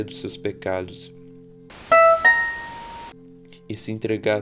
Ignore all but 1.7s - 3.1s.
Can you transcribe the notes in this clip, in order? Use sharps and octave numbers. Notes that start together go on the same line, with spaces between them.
E5
A#5